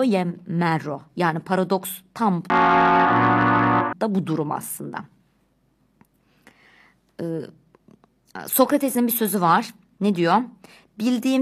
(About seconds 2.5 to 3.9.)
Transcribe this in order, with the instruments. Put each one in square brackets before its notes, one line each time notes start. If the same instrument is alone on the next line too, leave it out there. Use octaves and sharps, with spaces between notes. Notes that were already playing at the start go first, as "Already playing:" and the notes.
Already playing: [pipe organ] F3 A#3 C#4 F#4
A#2 F#3 B3 D4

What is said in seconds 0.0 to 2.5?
ya merro. Yani paradoks tam